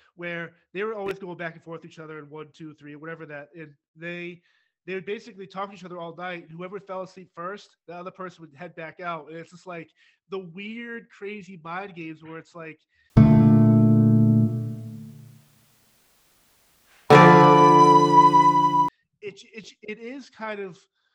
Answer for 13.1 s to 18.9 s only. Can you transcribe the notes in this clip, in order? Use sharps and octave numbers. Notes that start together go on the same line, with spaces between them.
A#2 D3 A3
D3 F3 D5 B5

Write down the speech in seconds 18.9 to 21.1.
it, it, it is kind of